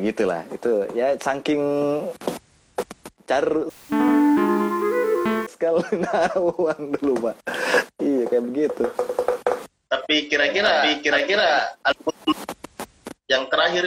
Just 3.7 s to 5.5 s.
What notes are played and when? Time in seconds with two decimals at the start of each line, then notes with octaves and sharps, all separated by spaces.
3.91 A3 D4
4.00 B3
4.07 A3
4.37 G#3 F4
4.48 F4
4.59 F4
4.70 F4
4.82 G#4
4.92 B4
5.04 A4
5.15 F4
5.25 A3